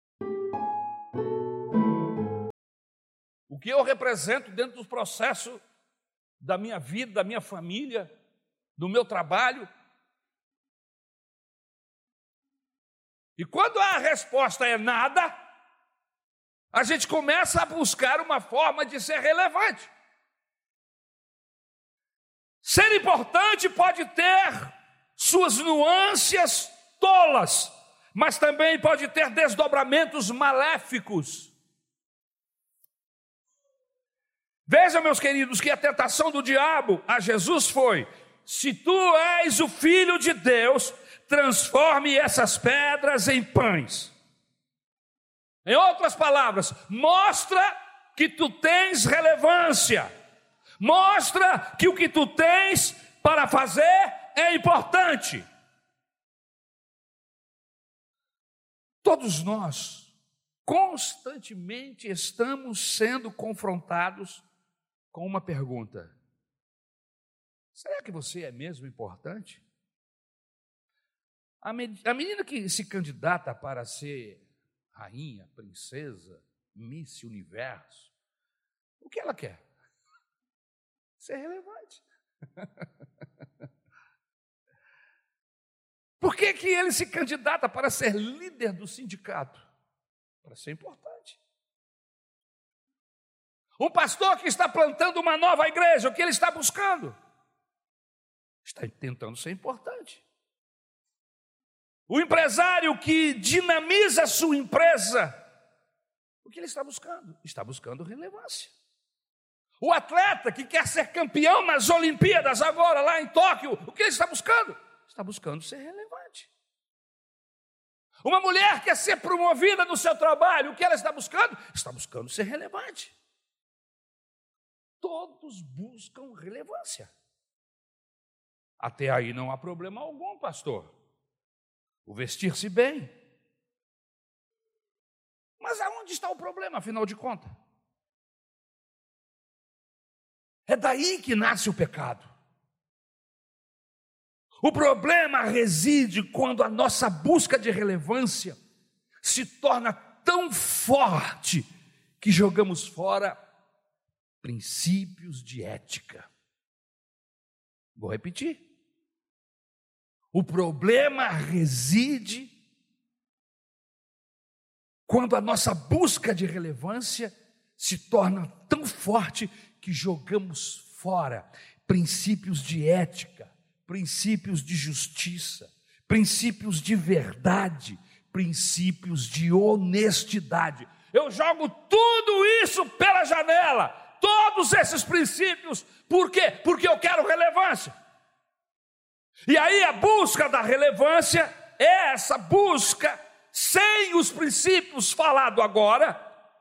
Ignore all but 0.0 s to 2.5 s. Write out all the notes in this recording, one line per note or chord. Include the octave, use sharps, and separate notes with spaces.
G4
G#5
B2 F#4 A4
D2 D#3 E3 F#3 A3 B4
G#2 A4 G#5